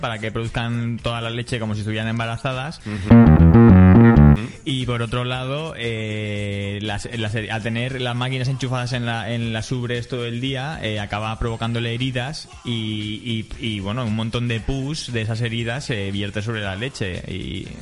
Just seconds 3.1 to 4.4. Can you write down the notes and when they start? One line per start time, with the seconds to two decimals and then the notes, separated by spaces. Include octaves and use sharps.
3.11 A#2
3.26 D#2
3.39 E2
3.54 A#2
3.69 F#2
3.95 A#2
4.16 D2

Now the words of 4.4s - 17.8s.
y por otro lado, eh, las, las- al tener las máquinas enchufadas en, la, en las ubres todo el día, eh, acaba provocándole heridas y, y, y, bueno, un montón de pus de esas heridas se vierte sobre la leche y